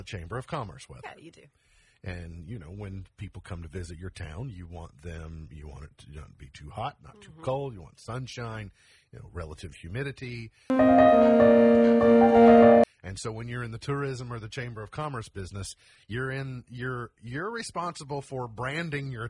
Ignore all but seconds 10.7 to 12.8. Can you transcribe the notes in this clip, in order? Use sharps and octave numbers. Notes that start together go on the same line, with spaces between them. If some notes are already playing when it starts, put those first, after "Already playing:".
Already playing: C4
D#5
F5
D#5
A#3
D5
A#3 D5
G5
A#3 F5
D#5
D5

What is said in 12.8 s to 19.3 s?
And so when you're in the tourism or the Chamber of Commerce business, you're in, you're, you're responsible for branding your